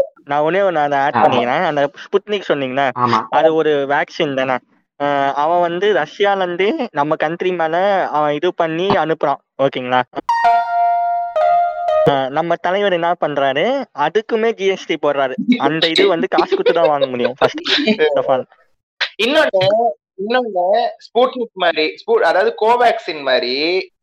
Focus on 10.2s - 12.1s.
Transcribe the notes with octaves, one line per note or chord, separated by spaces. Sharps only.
A#5
F5
D#5
F5
D#5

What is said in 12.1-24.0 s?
நம்ம தலைவர் என்ன பண்றாரு? அதுக்குமே ஜிஎஸ்டி போடுறாரு. அந்த இது வந்து காசு கொடுத்து தான் வாங்க முடியும் இன்னொன்னு இன்னொன்னு ஸ்பூட்னிக் மாதிரி ஸ்பூ- அதாவது கோவேக்சின் மாதிரி